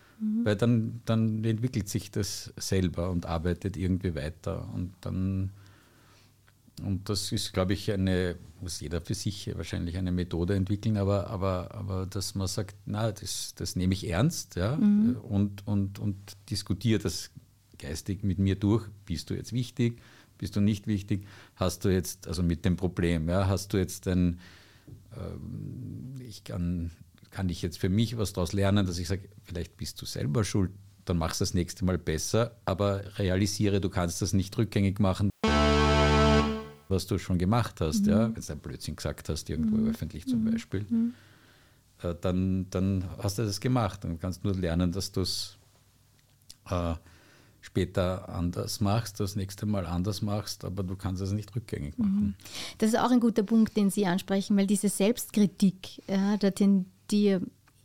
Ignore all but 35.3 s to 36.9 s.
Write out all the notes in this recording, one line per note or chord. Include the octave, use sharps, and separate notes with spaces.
D2 A3